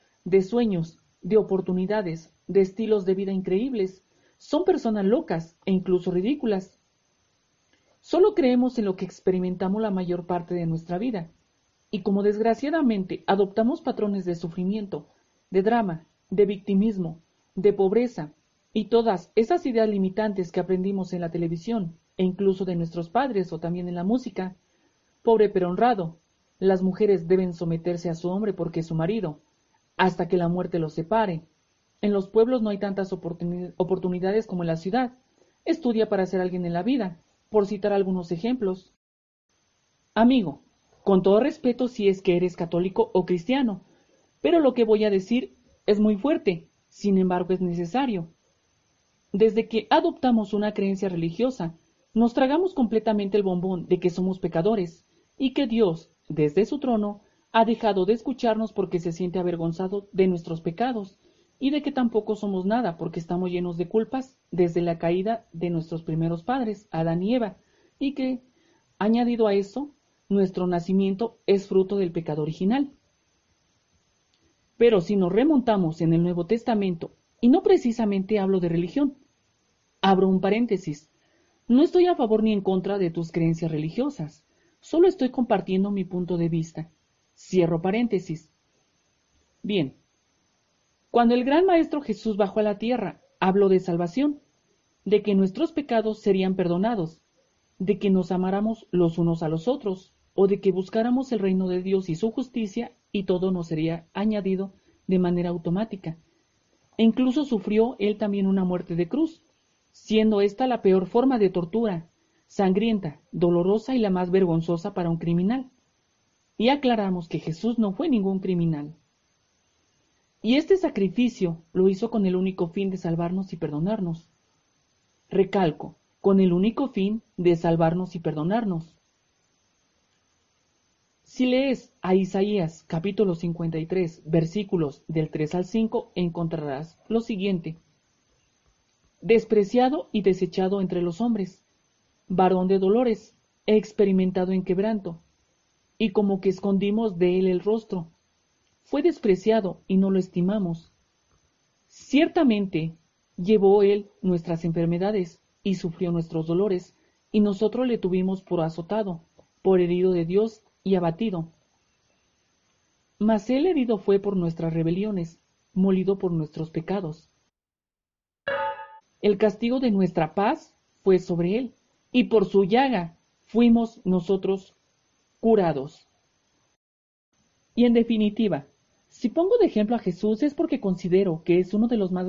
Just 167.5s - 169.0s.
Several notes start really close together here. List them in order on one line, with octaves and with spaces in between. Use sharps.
C#5 B4 G#4 A5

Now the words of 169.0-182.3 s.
El castigo de nuestra paz fue sobre él, y por su llaga fuimos nosotros curados. Y en definitiva, si pongo de ejemplo a Jesús es porque considero que es uno de los más